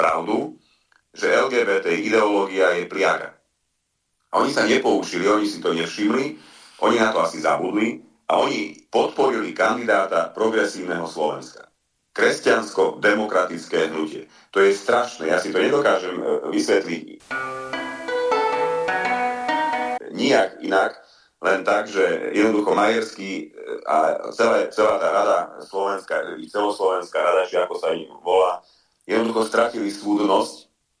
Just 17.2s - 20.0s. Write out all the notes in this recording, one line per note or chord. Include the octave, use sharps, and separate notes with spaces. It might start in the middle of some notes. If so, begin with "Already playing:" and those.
C3
E4
B4
A4
E3
F#3
B3
D#4
B3